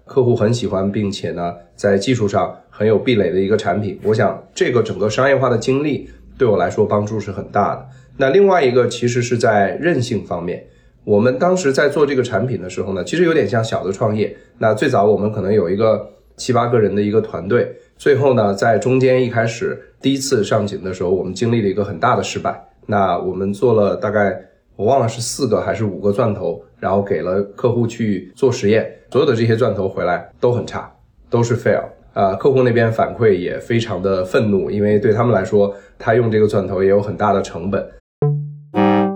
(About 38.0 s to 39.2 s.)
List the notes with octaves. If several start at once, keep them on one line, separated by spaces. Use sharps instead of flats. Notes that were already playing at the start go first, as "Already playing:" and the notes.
D3
G#2 G3